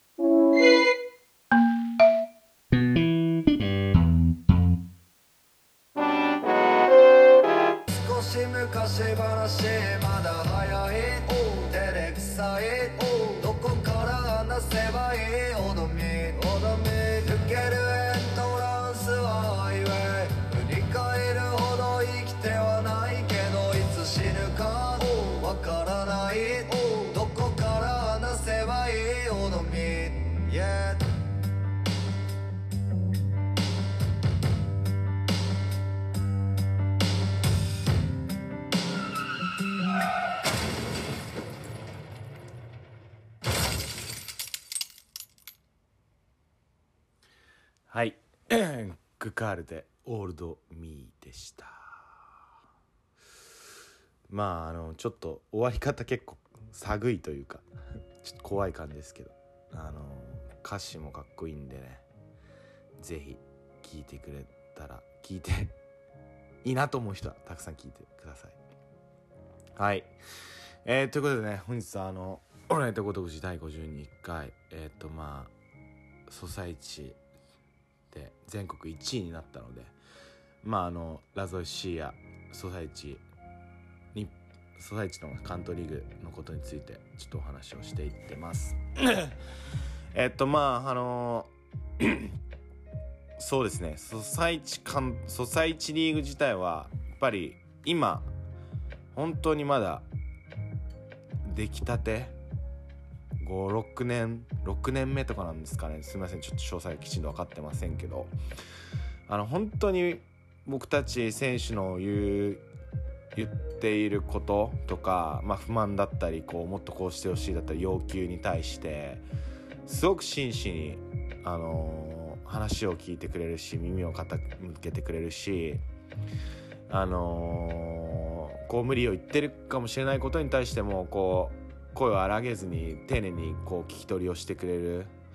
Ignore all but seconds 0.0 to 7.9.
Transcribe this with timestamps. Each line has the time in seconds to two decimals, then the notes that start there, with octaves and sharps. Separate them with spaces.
0.19 C#4 E4
0.57 B4 C7
1.52 A#3
2.00 E5
2.72 B2
2.96 E3
3.47 D4
3.60 G2
3.94 E2
4.49 F2
5.96 B2 G3 C#4 D4
6.43 A2 F#3 G#3 B3 D#4 F#4
6.87 C4 D4 F#4 C5
7.43 D#3 G3 E4 F4 G4 G#4